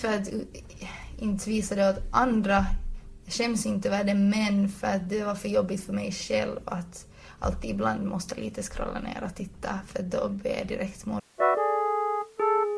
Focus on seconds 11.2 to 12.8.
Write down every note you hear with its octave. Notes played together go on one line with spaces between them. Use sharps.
F#4 B4 D5 E5
G#4 A4
G#4 A4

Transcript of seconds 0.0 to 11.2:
för att inte visa det åt andra, jag skäms inte över det, men för att det var för jobbigt för mig själv att alltid ibland måste lite scrolla ner och titta, för då börjar jag direkt må